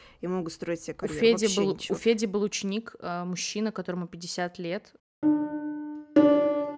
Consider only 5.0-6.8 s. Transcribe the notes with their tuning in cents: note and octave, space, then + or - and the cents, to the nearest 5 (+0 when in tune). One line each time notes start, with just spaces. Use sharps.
D4 +30
D4 -15